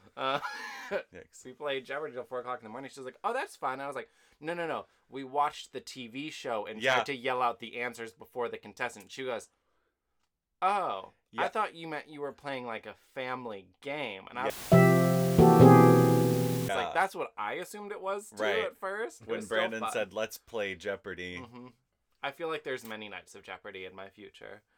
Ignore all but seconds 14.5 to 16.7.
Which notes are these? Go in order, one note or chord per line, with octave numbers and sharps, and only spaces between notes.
C3 F3 G4 E5
E3 A#3 F#4 G4 A4
B2 E3 C4 G4 G#4